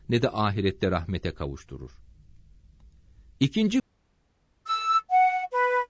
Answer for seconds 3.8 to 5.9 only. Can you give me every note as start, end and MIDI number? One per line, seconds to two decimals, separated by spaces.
4.67 4.96 88
5.10 5.43 78
5.52 5.81 71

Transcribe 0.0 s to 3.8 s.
ne de ahirette rahmete kavuşturur. İkinci